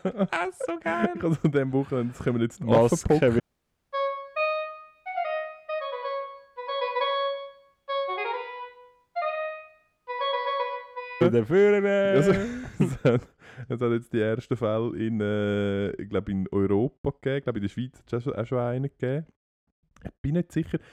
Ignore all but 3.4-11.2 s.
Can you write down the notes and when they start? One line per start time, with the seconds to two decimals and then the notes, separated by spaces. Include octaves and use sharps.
3.93 C#5
4.36 D#5
5.06 F#5
5.17 F5
5.24 D#5
5.69 D#5
5.81 C#5
5.92 B4
6.04 C#5
6.57 B4
6.68 C#5
6.81 B4
6.95 B4
7.01 C#5
7.89 C#5
8.08 F#4
8.17 G#4
8.25 A#4
8.33 B4
9.16 F5
9.21 D#5
10.08 B4
10.21 C#5
10.33 B4
10.46 C#5
10.59 B4
10.97 B4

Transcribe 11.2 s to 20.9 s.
wieder führen. Also, es, hat, es hat jetzt die ersten Fälle in, äh, ich glaube in Europa gegeben. Ich glaube in der Schweiz hat es auch schon einen gegeben. Ich bin nicht sicher.